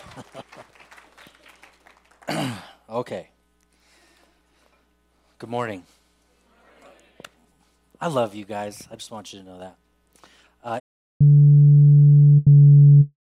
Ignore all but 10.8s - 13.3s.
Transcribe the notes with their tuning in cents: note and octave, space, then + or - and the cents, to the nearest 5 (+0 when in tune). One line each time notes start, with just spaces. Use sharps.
D3 -20
D3 -40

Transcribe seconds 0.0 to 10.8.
okay. Good morning. I love you guys. I just want you to know that. Uh,